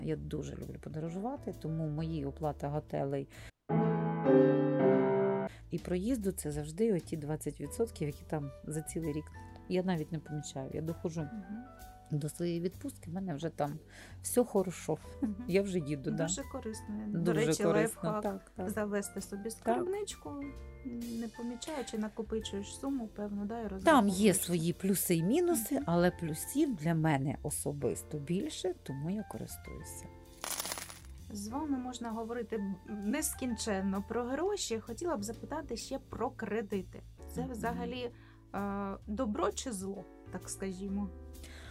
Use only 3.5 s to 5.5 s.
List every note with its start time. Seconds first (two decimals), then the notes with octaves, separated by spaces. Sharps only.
3.69 E2 E3 A3
4.24 D3 C4 G4 C5
4.79 C2 C3 G3